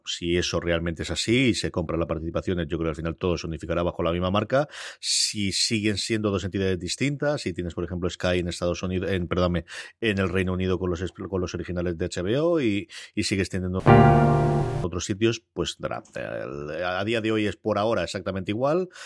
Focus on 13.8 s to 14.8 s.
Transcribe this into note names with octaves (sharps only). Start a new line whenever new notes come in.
D2 A#2 G4 F5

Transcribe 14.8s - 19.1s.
otros sitios, pues dará. A día de hoy es por ahora exactamente igual,